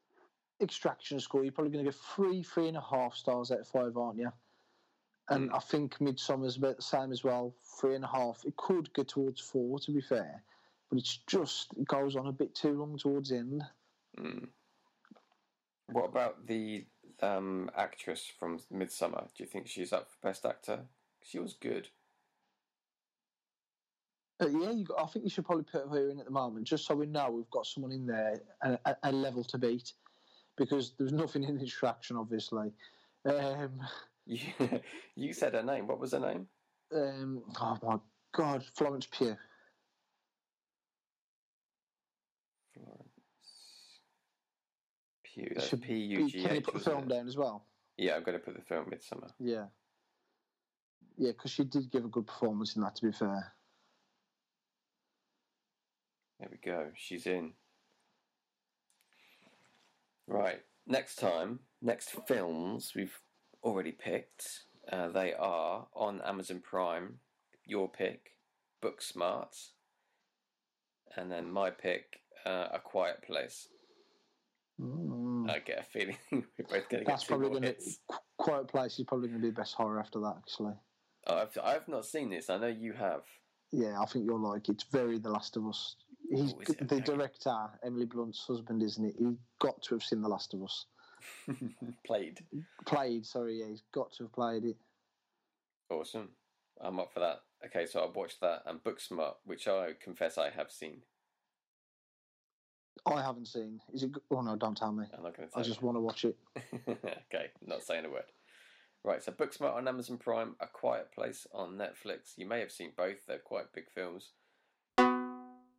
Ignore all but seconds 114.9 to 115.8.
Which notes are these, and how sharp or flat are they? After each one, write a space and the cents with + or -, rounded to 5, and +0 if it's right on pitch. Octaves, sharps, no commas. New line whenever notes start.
B3 +25 F#4 +0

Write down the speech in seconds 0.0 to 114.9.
Extraction a score, you're probably going to give three, three and a half stars out of five, aren't you? and hmm. I think Midsummer's about the same as well. Three and a half. It could get towards four, to be fair, but it's just it goes on a bit too long towards the end. Hmm. What about the um, actress from Midsummer? Do you think she's up for Best Actor? She was good. Uh, yeah, you got, I think you should probably put her in at the moment, just so we know we've got someone in there a, a, level to beat, because there's nothing in the distraction, obviously. Um, You, you said her name. What was her name? um, oh my God, Florence Pugh. Florence Pugh. That's Should P U G Can you put the film it? down as well? Yeah, I'm going to put the film Midsommar. Yeah. Yeah, because she did give a good performance in that, to be fair. There we go. She's in. Right. Next time, next films we've already picked. Uh, they are on Amazon Prime. Your pick, Booksmart, and then my pick, uh, A Quiet Place. Mm. Hmm. I get a feeling we're both going to get That's probably going to. Quiet Place is probably going to be the best horror after that, actually. Oh, I've, I've not seen this. I know you have. Yeah, I think you'll like it. It's very The Last of Us. He's Oh, the Okay. director, Emily Blunt's husband, isn't it? He got to have seen The Last of Us. Played. Played, sorry, yeah, he's got to have played it. Awesome. I'm up for that. Okay, so I've watched that and Booksmart, which I confess I have seen. I haven't seen. Is it? Oh no, don't tell me. I'm not going to I just want to watch it. okay, not saying a word. Right, so Booksmart on Amazon Prime, A Quiet Place on Netflix. You may have seen both; they're quite big films.